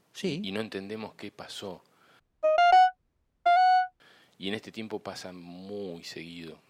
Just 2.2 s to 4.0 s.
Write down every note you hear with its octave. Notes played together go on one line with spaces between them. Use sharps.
D#5
F5
F#5
F5
F#5